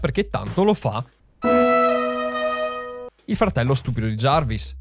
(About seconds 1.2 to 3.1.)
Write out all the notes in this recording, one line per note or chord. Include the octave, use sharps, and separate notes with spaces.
B3 E5
D#5
D#5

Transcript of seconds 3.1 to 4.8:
il fratello stupido di Jarvis.